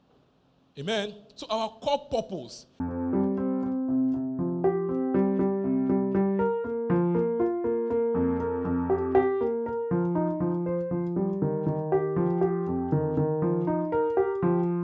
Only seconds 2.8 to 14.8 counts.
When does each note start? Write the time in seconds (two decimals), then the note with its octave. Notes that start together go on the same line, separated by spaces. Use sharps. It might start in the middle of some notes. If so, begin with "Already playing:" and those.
Already playing: F2
2.88 C4
3.13 G3
3.38 C4
3.63 C4
3.88 C3
4.14 C3
4.39 F3
4.64 G4
4.89 C4
5.14 G3
5.39 G3
5.64 C3
5.89 G3
6.15 G3
6.39 A#4
6.64 A#3
6.90 F3
7.15 A#3
7.40 F4
7.64 A#3
7.90 A#3
8.15 F2
8.40 A#4
8.65 F2
8.90 G4
9.15 G4
9.41 A#3
9.66 A#4
9.91 F3
10.15 D#4
10.40 F3
10.66 C5
10.91 F3
11.16 G3
11.42 D#3
11.66 D#3
11.92 G4
12.16 F3
12.41 G4
12.67 F2
12.92 D#3
13.17 D#3
13.42 F3
13.67 D#4
13.92 A#4
14.17 G4
14.42 F3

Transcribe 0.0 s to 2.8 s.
Amen. So our core purpose